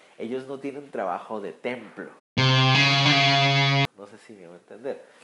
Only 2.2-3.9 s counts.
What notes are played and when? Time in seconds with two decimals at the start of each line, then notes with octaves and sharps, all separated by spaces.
2.38 C3
2.75 C#3
3.05 D3
3.12 C#3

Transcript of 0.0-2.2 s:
ellos no tienen trabajo de templo.